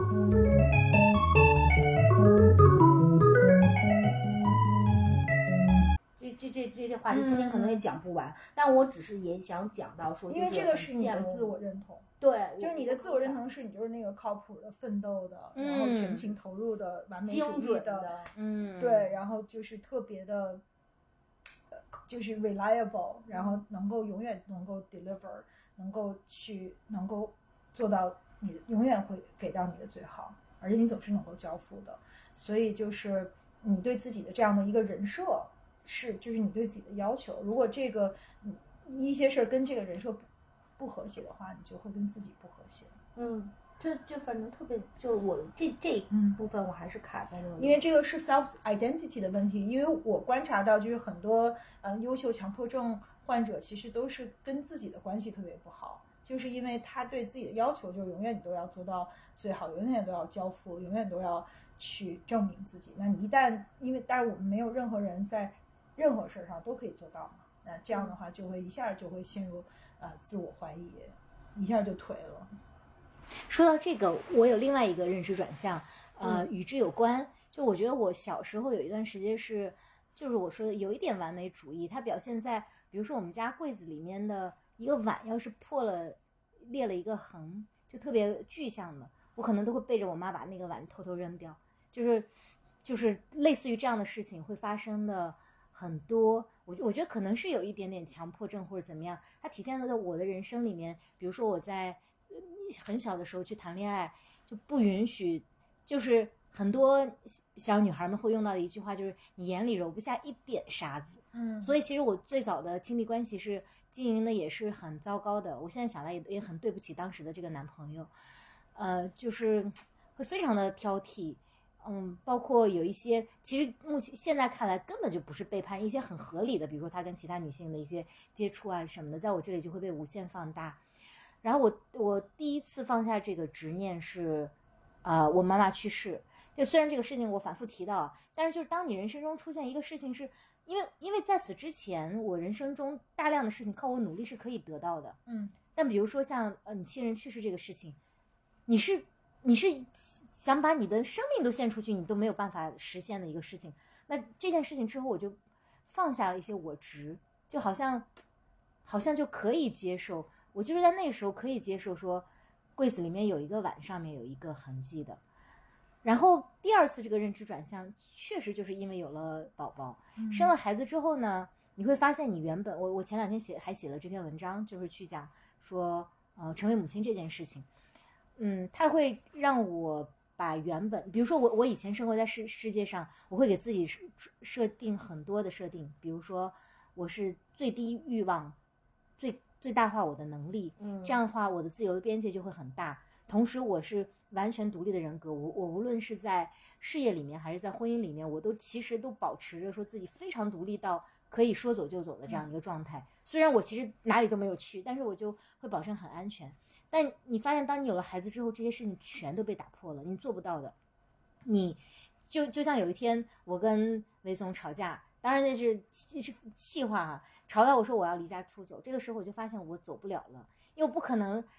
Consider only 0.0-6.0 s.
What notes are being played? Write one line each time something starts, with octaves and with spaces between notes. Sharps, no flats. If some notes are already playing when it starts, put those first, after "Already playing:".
Already playing: G#2 F#4
G#3
D2 A4
C#5
C#3
E5
G#2 G#5
G#3 A5
E2 C#6
D3 A5
D2 A5
F#5
D3
F#5
A2 E5
F#4
G#3
G#4
F#2 A4
C#3 G#4
F#4
C#3 E4
E3
B2 G#4
B4
F#3
C#5
G#2 G#5
F#5
G#3
E5
B2 F#5
G#3
A2 B5
G#3
F#2 G#5
C#3
C#3 E5
F#3
D2 G#5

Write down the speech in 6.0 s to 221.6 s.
这这这这些话题今天可能也讲不完，但我只是也想讲到说，因为这个是你的自我认同，对，就是你的自我认同是你就是那个靠谱的、奋斗的，嗯然后全情投入的、完美主精义的，嗯，对，然后就是特别的，呃就是 reliable，然后能够永远能够 deliver，能够去能够做到你永远会给到你的最好，而且你总是能够交付的，所以就是你对自己的这样的一个人设是，就是你对自己的要求，如果这个嗯一些事儿跟这个人设不不和谐的话，你就会跟自己不和谐。嗯，就就反正特别，就我这这嗯部分我还是卡在这里，因为这个是 self identity 的问题，因为我观察到，就是很多呃优秀强迫症患者其实都是跟自己的关系特别不好，就是因为他对自己的要求就是永远你都要做到最好，永远都要交付，永远都要 去证明自己。那你一旦因为，但是我们没有任何人在任何事儿上都可以做到嘛，那这样的话就会一下就会陷入呃自我怀疑，一下就颓了。说到这个，我有另外一个认知转向，呃，嗯与之有关。就我觉得我小时候有一段时间是，就是我说的有一点完美主义，它表现在，比如说我们家柜子里面的一个碗，要是破了，裂了一个痕，就特别具象的，我可能都会背着我妈把那个碗偷偷扔掉。就是，就是类似于这样的事情会发生的很多。我我觉得可能是有一点点强迫症或者怎么样，它体现在我的人生里面。比如说我在呃很小的时候去谈恋爱，就不允许，就是很多小女孩们会用到的一句话，就是你眼里揉不下一点沙子。嗯所以其实我最早的亲密关系是经营的也是很糟糕的。我现在想来也也很对不起当时的这个男朋友，呃，就是嗯会非常的挑剔。嗯，包括有一些，其实目前现在看来根本就不是背叛，一些很合理的，比如说他跟其他女性的一些接触啊什么的，在我这里就会被无限放大。然后我我第一次放下这个执念是，呃，我妈妈去世。就虽然这个事情我反复提到，但是就是当你人生中出现一个事情是，因为因为在此之前，我人生中大量的事情靠我努力是可以得到的。嗯但比如说像呃你亲人去世这个事情，你是你是想把你的生命都献出去，你都没有办法实现的一个事情。那这件事情之后，我就放下了一些我执，就好像好像就可以接受。我就是在那个时候可以接受说，柜子里面有一个碗，上面有一个痕迹的。然后第二次这个认知转向，确实就是因为有了宝宝，生了孩子之后呢，你会发现你原本我我前两天写还写了这篇文章，就是去讲说呃成为母亲这件事情，嗯，它会让我把原本，比如说我我以前生活在世世界上，我会给自己设设定很多的设定，比如说我是最低欲望，最最大化我的能力，嗯这样的话我的自由的边界就会很大。同时，我是完全独立的人格，我我无论是在事业里面还是在婚姻里面，我都其实都保持着说自己非常独立到可以说走就走的这样一个状态。虽然我其实哪里都没有去，但是我就会保证很安全。但你发现，当你有了孩子之后，这些事情全都被打破了，你做不到的。你就就像有一天我跟韦总吵架，当然那是是气话啊，吵到我说我要离家出走，这个时候我就发现我走不了了，因为我不可能